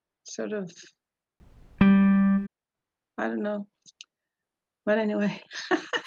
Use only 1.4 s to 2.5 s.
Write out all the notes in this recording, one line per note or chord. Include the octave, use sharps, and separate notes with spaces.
G3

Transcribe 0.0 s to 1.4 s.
sort of